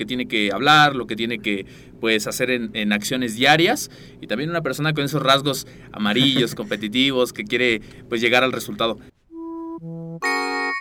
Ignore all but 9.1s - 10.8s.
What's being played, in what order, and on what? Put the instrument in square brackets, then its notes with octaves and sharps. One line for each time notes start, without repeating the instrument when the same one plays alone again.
[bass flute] E4
E3
[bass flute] C#4 [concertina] F#4 G#4 A#4 [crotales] C#6 A#6 C#7